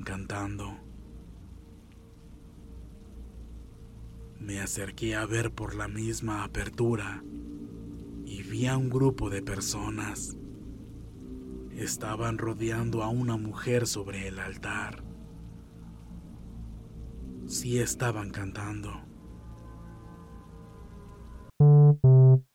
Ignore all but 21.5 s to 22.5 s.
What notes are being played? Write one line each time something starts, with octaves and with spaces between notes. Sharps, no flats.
D3
C3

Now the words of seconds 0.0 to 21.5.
cantando. Me acerqué a ver por la misma apertura y vi a un grupo de personas. Estaban rodeando a una mujer sobre el altar. Sí estaban cantando.